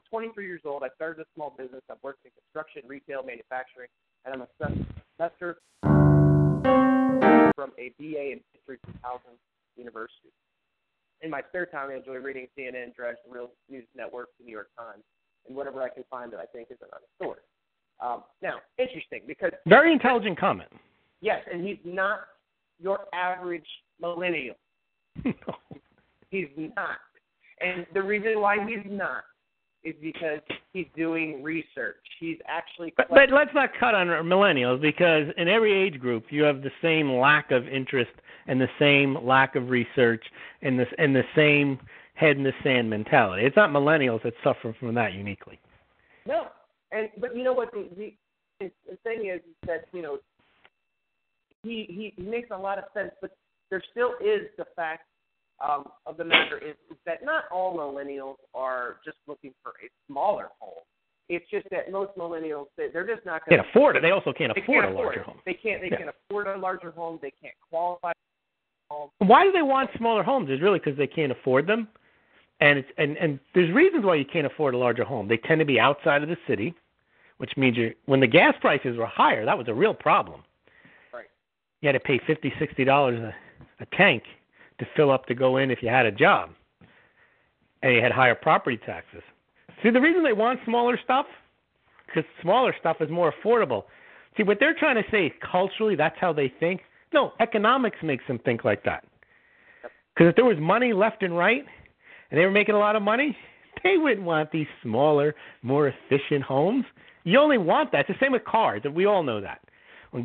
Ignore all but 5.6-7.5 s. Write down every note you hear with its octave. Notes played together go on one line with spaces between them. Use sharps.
D2 G2
C4 C#5
A3 A#3 D#4 G4 A4